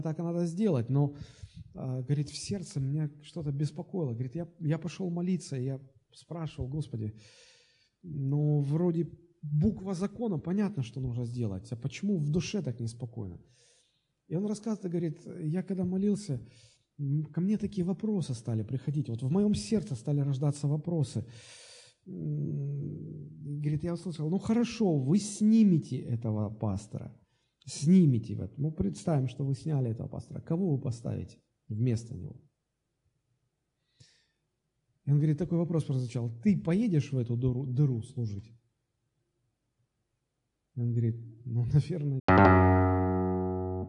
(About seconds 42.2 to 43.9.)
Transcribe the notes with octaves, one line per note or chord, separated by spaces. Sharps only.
F#2
G2
F#2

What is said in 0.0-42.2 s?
так и надо сделать, но, э, говорит, в сердце меня что-то беспокоило. Говорит, я, я пошел молиться, я спрашивал, Господи, ну, вроде буква закона, понятно, что нужно сделать, а почему в душе так неспокойно? И он рассказывает, говорит, я когда молился, ко мне такие вопросы стали приходить. Вот в моем сердце стали рождаться вопросы. Говорит, я услышал, ну хорошо, вы снимете этого пастора. Снимете. Вот. Ну, представим, что вы сняли этого пастора. Кого вы поставите вместо него? И он говорит, такой вопрос прозвучал. Ты поедешь в эту дыру, дыру служить? Он говорит, ну, наверное,